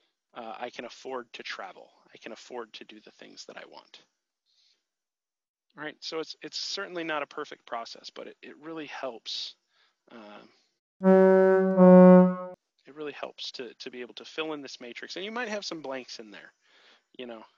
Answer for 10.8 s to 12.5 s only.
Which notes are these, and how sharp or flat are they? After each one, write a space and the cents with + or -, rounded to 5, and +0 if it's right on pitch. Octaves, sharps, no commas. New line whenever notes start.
F#3 +40
F#3 -25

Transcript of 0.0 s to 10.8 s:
uh, I can afford to travel. I can afford to do the things that I want. All right, so it's it's certainly not a perfect process, but it, it really helps. Um,